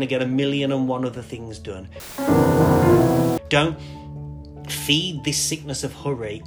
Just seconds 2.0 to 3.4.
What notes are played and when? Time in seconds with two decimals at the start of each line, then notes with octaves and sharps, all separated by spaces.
2.18 C#4
2.27 F#1 E2 C3 D#3 D4
2.57 F#1 E2 C3 D#3
2.82 F4
2.87 F1 E2 B2 E4
3.17 B2